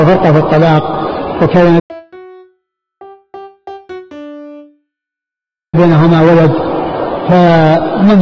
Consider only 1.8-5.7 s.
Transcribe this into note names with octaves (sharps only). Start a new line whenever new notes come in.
E4
F#4
G4
G4
G4
F#4
D4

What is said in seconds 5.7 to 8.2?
بينهما ولد فمن